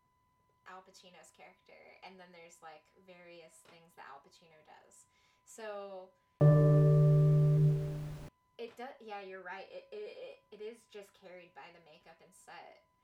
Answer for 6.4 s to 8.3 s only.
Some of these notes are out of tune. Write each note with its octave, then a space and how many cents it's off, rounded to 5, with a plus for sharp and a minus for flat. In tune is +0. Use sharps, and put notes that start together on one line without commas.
D3 +30 G4 -5 D5 +0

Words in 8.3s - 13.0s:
it does yeah, you're right. It it, it, it is just carried by the makeup and set